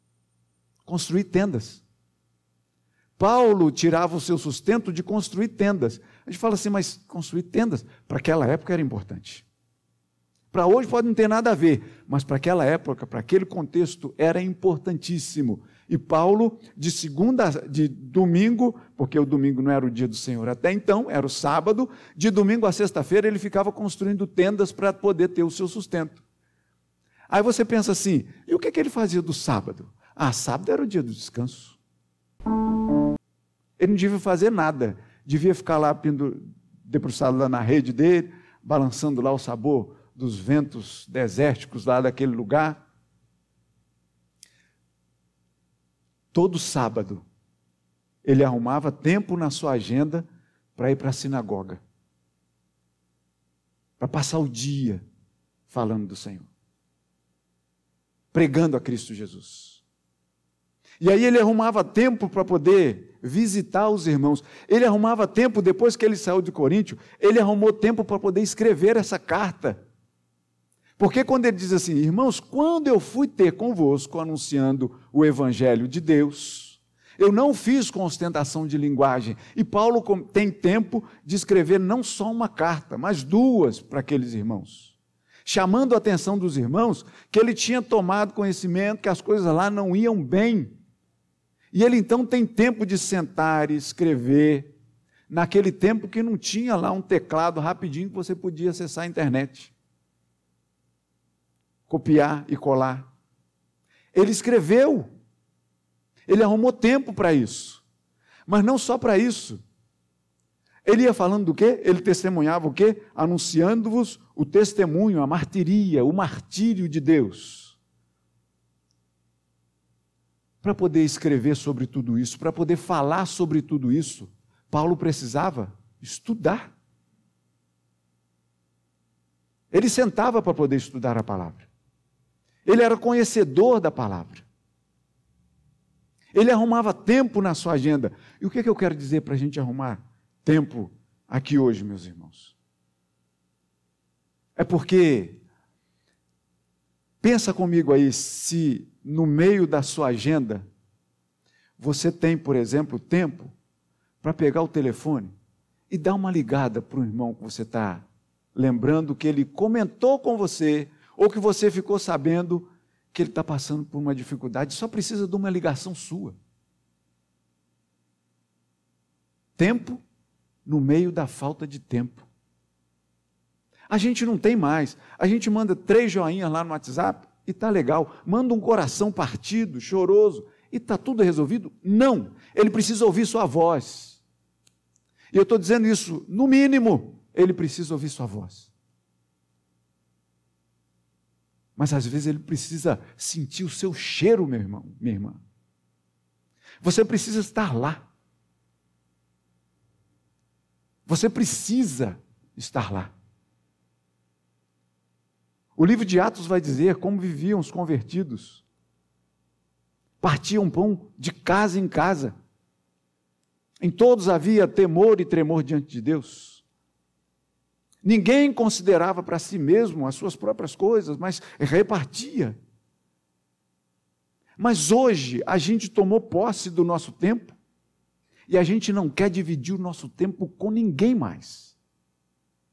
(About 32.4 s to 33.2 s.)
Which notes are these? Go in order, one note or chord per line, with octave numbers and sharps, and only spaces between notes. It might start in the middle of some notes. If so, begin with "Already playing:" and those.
A3
A3
D3